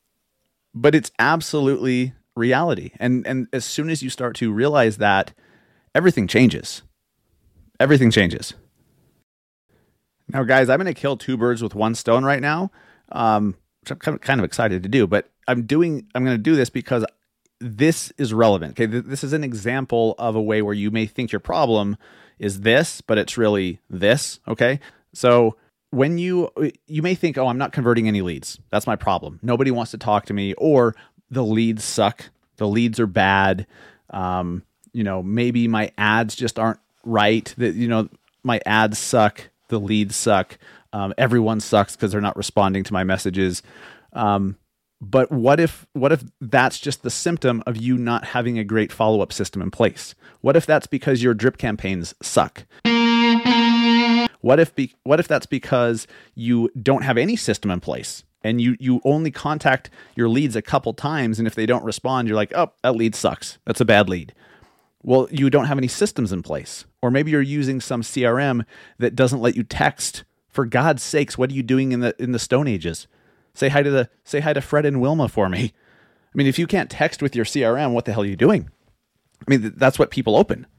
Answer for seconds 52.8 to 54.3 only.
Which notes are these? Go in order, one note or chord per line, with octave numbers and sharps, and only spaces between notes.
A#3
B3
A#3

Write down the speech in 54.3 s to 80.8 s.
What if be, what if that's because you don't have any system in place and you you only contact your leads a couple times and if they don't respond you're like, "Oh, that lead sucks. That's a bad lead." Well, you don't have any systems in place. Or maybe you're using some CRM that doesn't let you text. For God's sakes, what are you doing in the in the stone ages? Say hi to the say hi to Fred and Wilma for me. I mean, if you can't text with your CRM, what the hell are you doing? I mean, that's what people open.